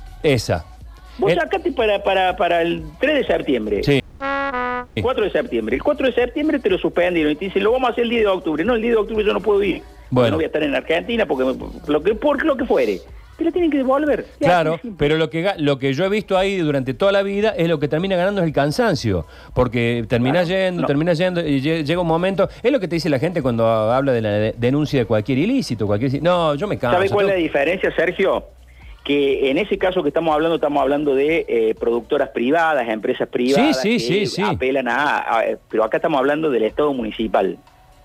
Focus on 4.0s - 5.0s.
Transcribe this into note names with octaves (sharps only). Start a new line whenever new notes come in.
C#4
B3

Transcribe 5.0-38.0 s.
el 4 de septiembre. El 4 de septiembre te lo suspendieron y te dicen, lo vamos a hacer el 10 de octubre. No, el 10 de octubre yo no puedo ir. Bueno. No voy a estar en Argentina porque me- lo que, por lo que fuere. Te lo tienen que devolver. Ya, Claro, pero lo que, lo que yo he visto ahí durante toda la vida es lo que termina ganando es el cansancio. Porque termina Claro, yendo, no. termina yendo y lle- llega un momento. Es lo que te dice la gente cuando habla de la de- denuncia de cualquier ilícito. cualquier No, yo me canso. ¿Sabe cuál es la diferencia, Sergio? Que en ese caso que estamos hablando, estamos hablando de eh, productoras privadas, empresas privadas Sí, sí, que sí, apelan a, a- Pero acá estamos hablando del Estado municipal,